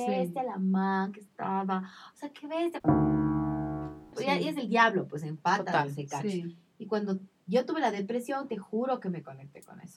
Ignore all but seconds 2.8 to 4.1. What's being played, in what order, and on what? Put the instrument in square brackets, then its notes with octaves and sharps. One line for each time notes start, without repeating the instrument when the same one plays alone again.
[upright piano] D2 D#3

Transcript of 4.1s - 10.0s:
Pues, ya- Sí. Y es el diablo, pues empata ese cacho. Sí, Y cuando yo tuve la depresión, te juro que me conecté con eso.